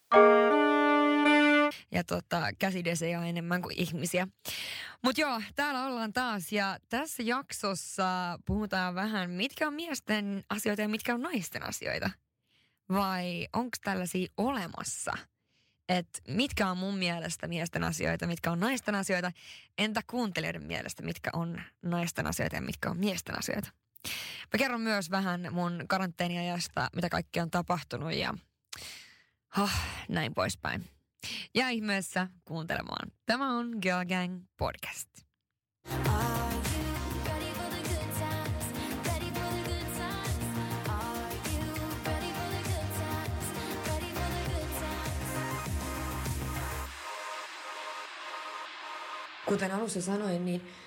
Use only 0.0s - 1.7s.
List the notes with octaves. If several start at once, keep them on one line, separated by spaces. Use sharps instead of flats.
A#3 G#4 D#5 G5 D6
D4
D4